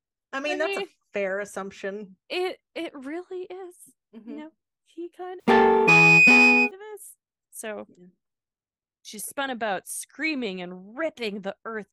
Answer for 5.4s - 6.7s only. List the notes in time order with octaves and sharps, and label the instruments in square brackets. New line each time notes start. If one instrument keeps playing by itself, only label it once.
[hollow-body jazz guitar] A#3 G4 A4
[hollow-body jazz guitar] E3 G#4 [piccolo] D#7
[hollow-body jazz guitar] B3 G#4